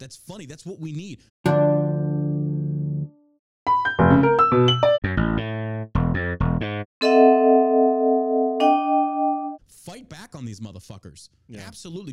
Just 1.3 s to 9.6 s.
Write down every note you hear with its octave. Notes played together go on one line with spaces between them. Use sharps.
D2 D3 F3 D4
B5
G6
F1
C#3
A#4
E6
B2
F#7
D5
F#2
A1
A2
E1
F2
E1
G#2
C4 A4 D#5 E5 F#5
D4 D#5 G5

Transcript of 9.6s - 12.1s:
Fight back on these motherfuckers. Yeah. Absolutely.